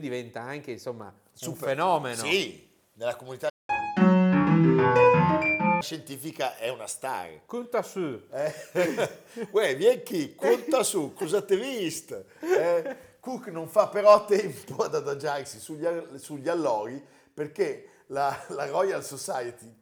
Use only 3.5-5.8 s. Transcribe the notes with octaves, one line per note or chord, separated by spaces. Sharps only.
G#5
F#3
D2
E3
C3
B2
B4
F2
D#4
D7
F3